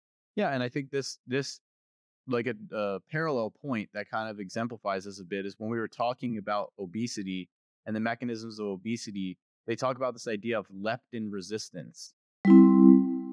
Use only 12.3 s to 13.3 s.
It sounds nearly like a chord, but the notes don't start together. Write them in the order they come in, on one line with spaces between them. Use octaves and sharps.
G3 E4 C4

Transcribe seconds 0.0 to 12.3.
Yeah, and I think this this like a, a parallel point that kind of exemplifies this a bit is when we were talking about obesity and the mechanisms of obesity, they talk about this idea of leptin resistance